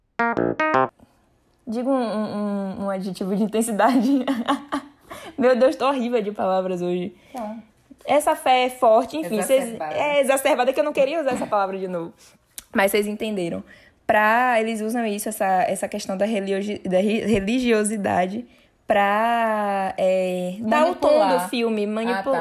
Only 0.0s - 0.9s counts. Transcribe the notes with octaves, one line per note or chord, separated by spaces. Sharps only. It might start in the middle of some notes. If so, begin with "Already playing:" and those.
A#3
A#1
D#4
C3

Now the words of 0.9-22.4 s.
digo um, um, um adjetivo de intensidade. Meu Deus, tô horrível de palavras hoje. Tá essa fé é forte, enfim, exacerbada. Cês, é exacerbada que eu não queria usar essa palavra de novo. Mas vocês entenderam. Pra, eles usam isso, essa, essa questão da, religio, da religiosidade pra é, dar o tom do filme, manipular.